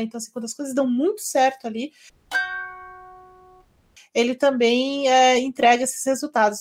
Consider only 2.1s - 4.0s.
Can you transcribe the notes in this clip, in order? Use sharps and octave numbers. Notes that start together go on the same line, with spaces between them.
F#4 F#5 G6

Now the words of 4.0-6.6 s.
ele também é, entrega esses resultados.